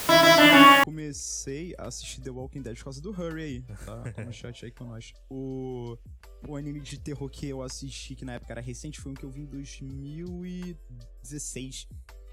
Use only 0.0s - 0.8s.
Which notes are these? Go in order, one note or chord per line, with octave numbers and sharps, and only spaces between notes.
E4
E4
D4
C#4